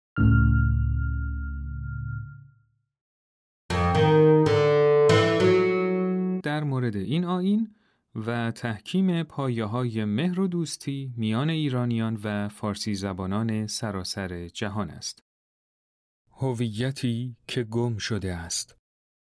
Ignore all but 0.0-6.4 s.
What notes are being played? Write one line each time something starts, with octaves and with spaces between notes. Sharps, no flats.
C#2 A2 C#3 F6
F2
D#3
D3
E3
F#3